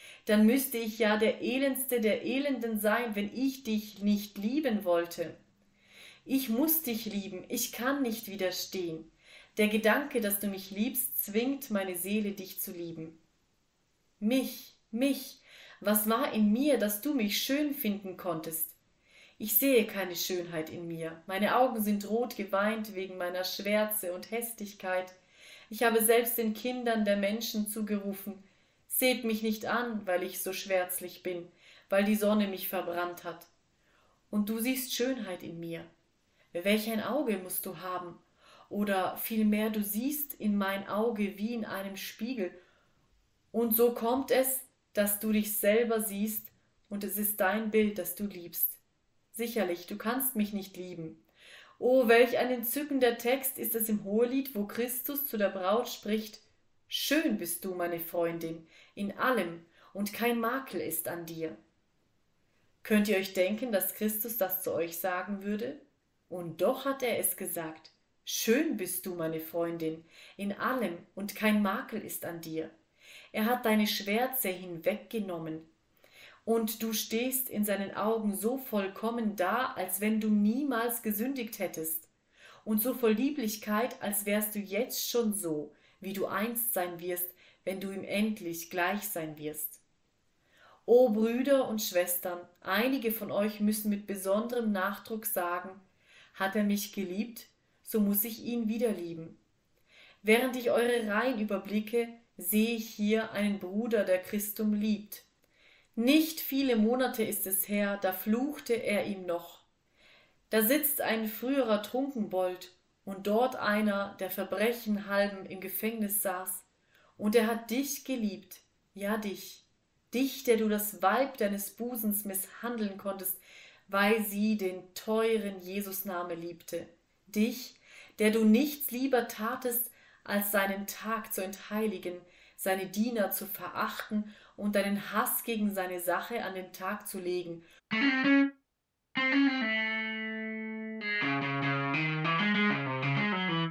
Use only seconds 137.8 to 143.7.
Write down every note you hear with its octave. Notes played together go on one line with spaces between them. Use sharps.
A3
C#4
C4
C#4
C4
C#4
C4
A3
G#3
C#3
C#3
C#3
D#3
E3
G#3
G#3
C#3
C3
C#3
G#3
F#3
E3